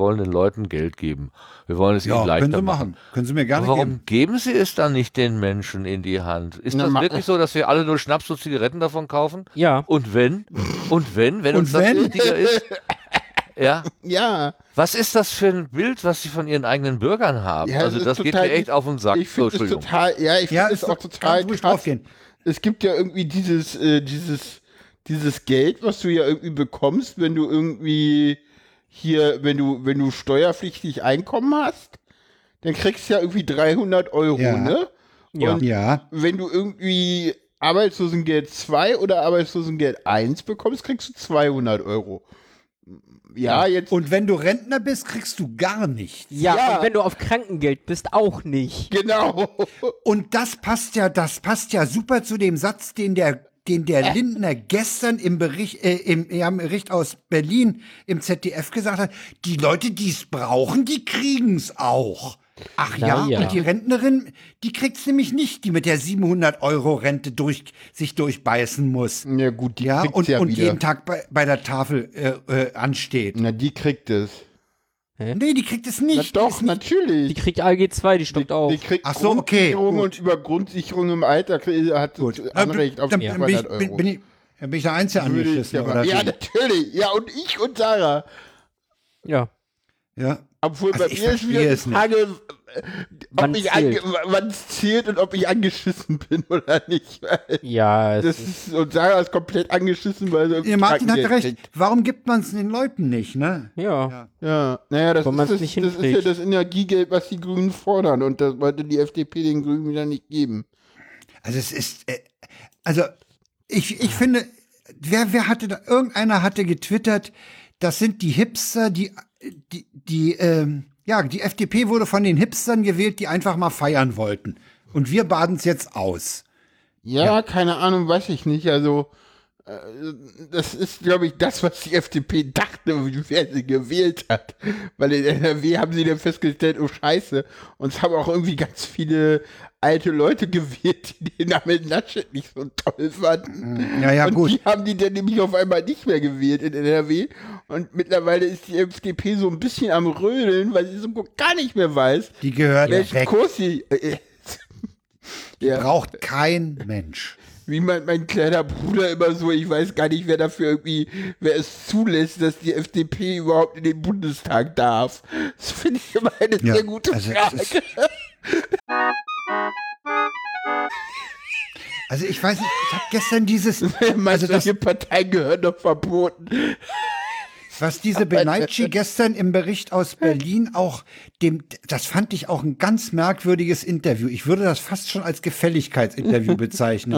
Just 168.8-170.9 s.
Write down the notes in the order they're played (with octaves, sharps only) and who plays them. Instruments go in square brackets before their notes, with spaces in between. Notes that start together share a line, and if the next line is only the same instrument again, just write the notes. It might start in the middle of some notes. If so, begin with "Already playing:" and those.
[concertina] B3 D#4 F#4 G#5
A#5
G#5
D#6
D6
G#3 D#4 F#4 B5
G#5
D4 G#4 D6
D#6
D6
B5
G#5
F#5
B3 D4 G#4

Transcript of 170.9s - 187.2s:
also ich weiß nicht, ich habe gestern dieses, also das, Parteien gehören doch verboten. was diese Benaici gestern im Bericht aus Berlin auch dem, das fand ich auch ein ganz merkwürdiges Interview. Ich würde das fast schon als Gefälligkeitsinterview bezeichnen.